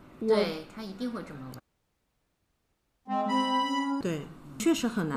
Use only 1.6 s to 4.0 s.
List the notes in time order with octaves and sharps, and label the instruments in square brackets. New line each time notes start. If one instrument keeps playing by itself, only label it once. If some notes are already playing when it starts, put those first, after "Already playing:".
[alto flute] G#3 [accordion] C4
[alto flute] C4 [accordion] B5
[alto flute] C#4